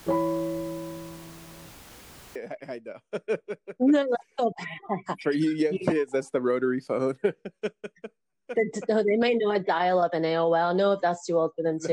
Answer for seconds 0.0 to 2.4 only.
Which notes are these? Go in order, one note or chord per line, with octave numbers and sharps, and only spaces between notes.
E3 C#5 B5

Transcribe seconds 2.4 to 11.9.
I know. No. For you young kids, that's the rotary phone. No, they might know a dial up and AOL. No, if that's too old for them too.